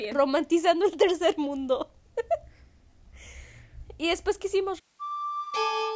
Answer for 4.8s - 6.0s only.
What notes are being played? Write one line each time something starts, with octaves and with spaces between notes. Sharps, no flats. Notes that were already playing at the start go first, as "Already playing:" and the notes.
D6
A4 G#5